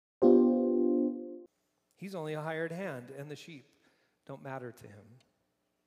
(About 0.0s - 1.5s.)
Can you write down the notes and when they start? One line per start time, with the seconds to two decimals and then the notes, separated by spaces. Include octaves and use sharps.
0.22 B3 D4 F4 G4 C5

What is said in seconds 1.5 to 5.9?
He's only a hired hand, and the sheep don't matter to him.